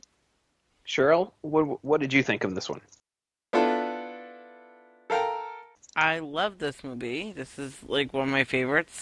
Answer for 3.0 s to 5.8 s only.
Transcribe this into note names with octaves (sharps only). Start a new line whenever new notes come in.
B3 D4 E4 F4 A4 B4
A4 A#4 F5 G5 A#5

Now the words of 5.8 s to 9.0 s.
I love this movie. This is like one of my favorites.